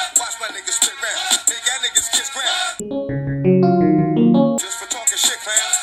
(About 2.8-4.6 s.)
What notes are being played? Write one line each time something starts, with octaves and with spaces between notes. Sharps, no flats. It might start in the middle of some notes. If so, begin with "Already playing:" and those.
Already playing: G#3
C#4
C#3
C#3
F#3
F4
D#3
D#3
A#3
C#4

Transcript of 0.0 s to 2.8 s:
Watch my niggas spit round. Take that niggas kiss ground.